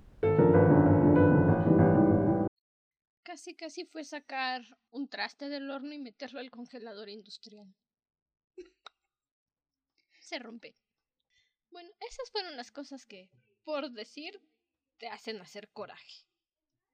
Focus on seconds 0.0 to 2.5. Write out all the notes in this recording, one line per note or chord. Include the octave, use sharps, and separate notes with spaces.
G#1 A4
F#2 D3 F3 A#4
G#1 B4
F#2 D3 F3
G#1
F#2 D3 F3
G#1 B4
F#2 D3 F3
A1
G#2 E3 G3
A1 B4
G#2 E3 G3
A1
E3 G3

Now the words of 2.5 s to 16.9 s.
Casi, casi fue sacar un traste del horno y meterlo al congelador industrial. se rompe. Bueno, esas fueron las cosas que por decir, te hacen hacer coraje.